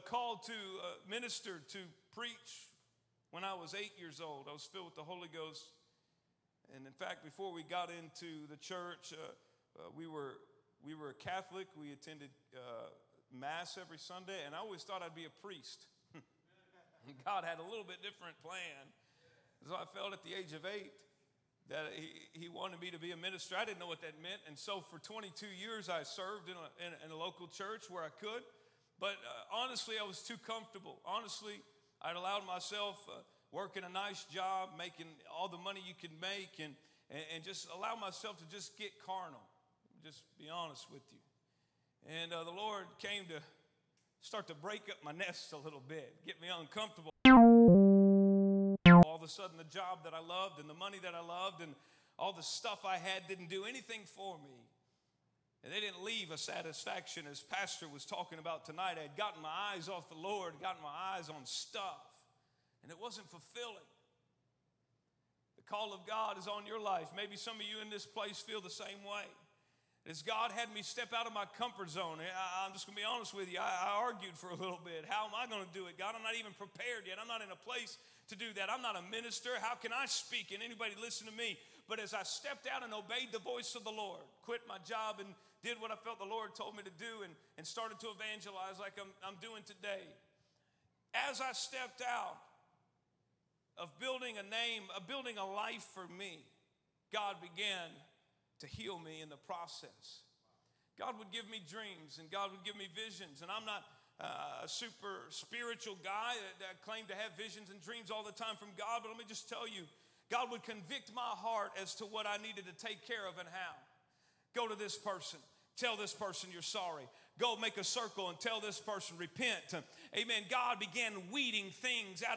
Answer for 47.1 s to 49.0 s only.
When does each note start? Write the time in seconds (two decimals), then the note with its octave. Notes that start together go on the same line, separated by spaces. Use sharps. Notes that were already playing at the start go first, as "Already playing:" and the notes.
47.25 C4
47.37 A#3
47.68 F3
47.74 G3
48.86 F3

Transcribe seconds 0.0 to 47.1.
call to uh, minister, to preach, when I was eight years old, I was filled with the Holy Ghost. And in fact, before we got into the church, uh, uh, we, were, we were Catholic. We attended uh, Mass every Sunday, and I always thought I'd be a priest. God had a little bit different plan. So I felt at the age of eight that he, he wanted me to be a minister. I didn't know what that meant. And so for 22 years, I served in a, in a, in a local church where I could. But uh, honestly, I was too comfortable. Honestly, I'd allowed myself uh, working a nice job, making all the money you can make, and, and, and, just allow myself to just get carnal. Just be honest with you. And uh, the Lord came to start to break up my nest a little bit, get me uncomfortable.